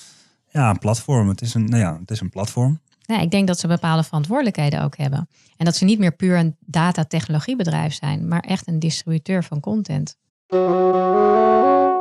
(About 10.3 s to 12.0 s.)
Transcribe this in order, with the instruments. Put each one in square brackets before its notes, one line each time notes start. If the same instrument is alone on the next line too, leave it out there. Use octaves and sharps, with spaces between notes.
[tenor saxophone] F#3 [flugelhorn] F#4
[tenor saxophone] F3
F#3
F#3
G#3
A3
C#4